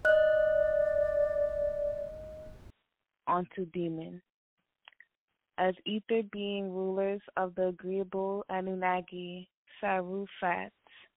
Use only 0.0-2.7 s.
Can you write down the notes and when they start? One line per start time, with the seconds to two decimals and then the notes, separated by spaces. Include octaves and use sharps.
0.05 D5 D#5 F#6